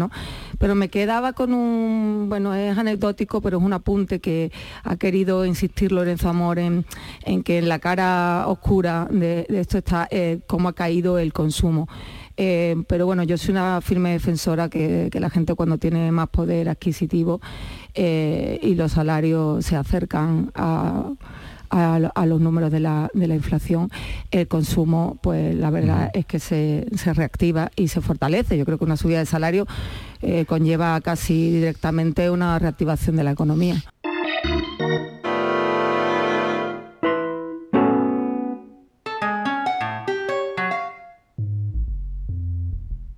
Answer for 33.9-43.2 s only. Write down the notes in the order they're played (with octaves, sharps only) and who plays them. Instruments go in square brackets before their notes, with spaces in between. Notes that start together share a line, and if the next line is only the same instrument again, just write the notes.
[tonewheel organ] D#4 F4 A5
D#5 E5 F#5 D#6
D2 E4 F4 D#6 F#6
C6
D#3 A#3 F#4 A#6
[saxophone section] A2 D#3 G3 A3 B3 F4
[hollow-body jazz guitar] E4 B4 C6
A3 B3 C#4 F#4 A4
[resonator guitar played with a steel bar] A4
G#3
C#4
F#5
A2
G4
C#5
F#3
F5
[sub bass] G#2
A1
F#1
F2
E1
E1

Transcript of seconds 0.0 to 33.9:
¿no? Pero me quedaba con un, bueno, es anecdótico, pero es un apunte que ha querido insistir Lorenzo Amor en, que en la cara oscura de, esto está eh, cómo ha caído el consumo. Eh, pero bueno, yo soy una firme defensora que, la gente cuando tiene más poder adquisitivo eh, y los salarios se acercan a, los números de la, inflación, el consumo, pues la verdad es que se, reactiva y se fortalece. Yo creo que una subida de salario eh, conlleva casi directamente una reactivación de la economía.